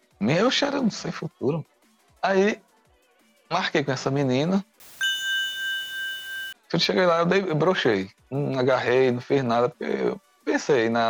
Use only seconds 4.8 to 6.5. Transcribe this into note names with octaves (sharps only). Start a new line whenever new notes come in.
G6 F#7